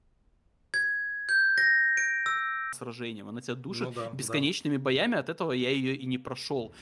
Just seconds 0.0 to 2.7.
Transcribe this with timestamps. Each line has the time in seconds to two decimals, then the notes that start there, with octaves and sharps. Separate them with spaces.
0.74 G#6
1.29 G6
1.58 A#6
1.97 D7
2.26 E6